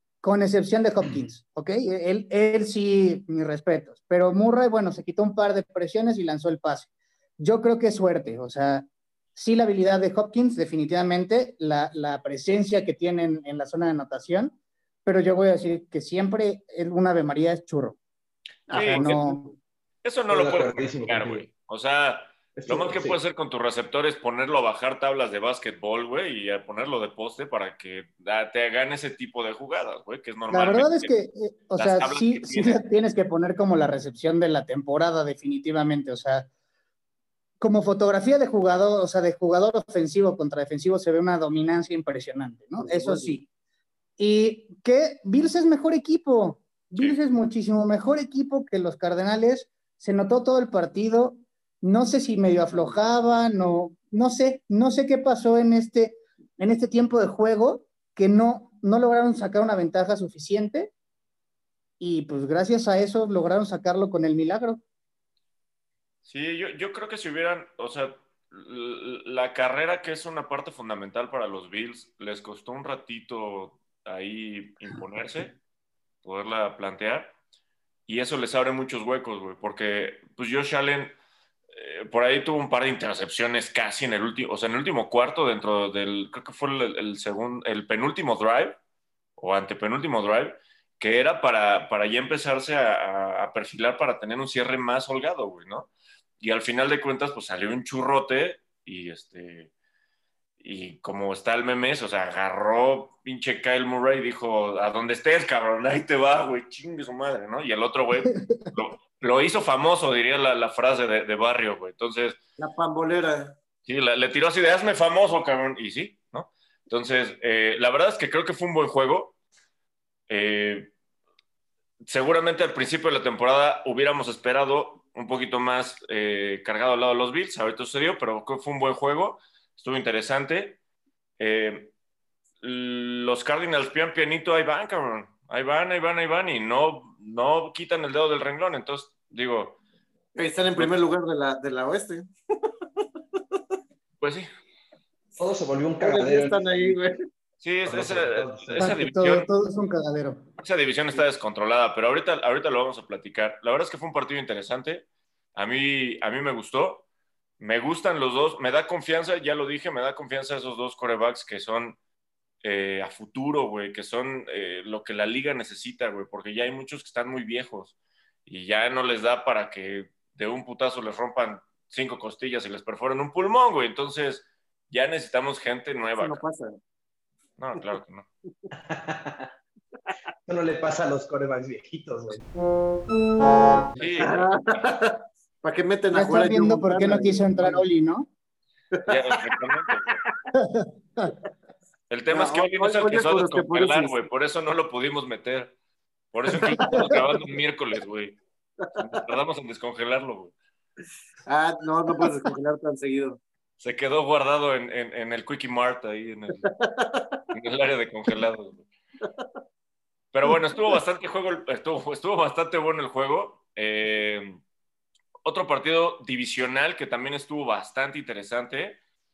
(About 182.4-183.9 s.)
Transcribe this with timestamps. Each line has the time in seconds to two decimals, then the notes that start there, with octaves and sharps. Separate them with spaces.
182.56 F3
183.09 A3 E6
183.39 C#3 F3 C#4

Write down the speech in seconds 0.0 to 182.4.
con excepción de Hopkins, ¿ok? Él, él sí, mis respetos, pero Murray, bueno, se quitó un par de presiones y lanzó el pase. Yo creo que es suerte, o sea, sí la habilidad de Hopkins, definitivamente, la, presencia que tienen en la zona de anotación, pero yo voy a decir que siempre una Ave María es churro. Eso no lo puedes explicar, güey. O sea, lo más que puede hacer con tu receptor es ponerlo a bajar tablas de básquetbol, güey, y a ponerlo de poste para que te hagan ese tipo de jugadas, güey, que es normal. La verdad es que, eh, o sea, sí, sí tienes que poner como la recepción de la temporada, definitivamente. O sea, como fotografía de jugador, o sea, de jugador ofensivo contra defensivo se ve una dominancia impresionante, ¿no? Eso sí. Y que Bills es mejor equipo. Bills es muchísimo mejor equipo que los Cardenales. Se notó todo el partido. No sé si medio aflojaban o no sé, no sé qué pasó en este, en este tiempo de juego que no, no lograron sacar una ventaja suficiente. Y pues gracias a eso lograron sacarlo con el milagro. Sí, yo, yo creo que si hubieran, o sea, la carrera que es una parte fundamental para los Bills, les costó un ratito ahí imponerse, poderla plantear, y eso les abre muchos huecos, güey, porque pues Josh Allen eh, por ahí tuvo un par de intercepciones casi en el último, o sea, en el último cuarto dentro del, creo que fue el, segundo, el penúltimo drive, o antepenúltimo drive, que era para, para ya empezarse a, a perfilar para tener un cierre más holgado, güey, ¿no? y al final de cuentas, pues salió un churrote y este. Y como está el memes, o sea, agarró pinche Kyle Murray y dijo, a donde estés, cabrón, ahí te va, güey, chingue su madre, ¿no? Y el otro, güey, lo, hizo famoso, diría la, frase de, barrio, güey. Entonces... La pambolera. Sí, le tiró así de, hazme famoso, cabrón. Y sí, ¿no? Entonces, eh, la verdad es que creo que fue un buen juego. Eh, seguramente al principio de la temporada hubiéramos esperado un poquito más eh, cargado al lado de los Bills, ahorita sucedió, pero fue un buen juego estuvo interesante. Eh, los Cardinals pian pianito, ahí van, cabrón. Ahí van, ahí van, ahí van, y no, no quitan el dedo del renglón. Entonces, digo. Están en primer lugar de la, de la oeste. Pues sí. Todo se volvió un cagadero. Están ahí, güey. Sí, esa, esa, división. Todo, es un cagadero. Esa división está descontrolada, pero ahorita, ahorita lo vamos a platicar. La verdad es que fue un partido interesante. A mí, a mí me gustó. Me gustan los dos, me da confianza, ya lo dije, me da confianza esos dos corebacks que son eh, a futuro, güey, que son eh, lo que la liga necesita, güey, porque ya hay muchos que están muy viejos y ya no les da para que de un putazo les rompan cinco costillas y les perforen un pulmón, güey. Entonces, ya necesitamos gente nueva. no pasa. No, claro que no. no le pasa a los corebacks viejitos, güey.